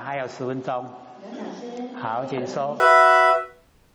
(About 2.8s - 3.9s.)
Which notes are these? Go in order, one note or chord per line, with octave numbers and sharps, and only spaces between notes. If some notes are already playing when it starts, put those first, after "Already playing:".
Already playing: F#4 B4 E5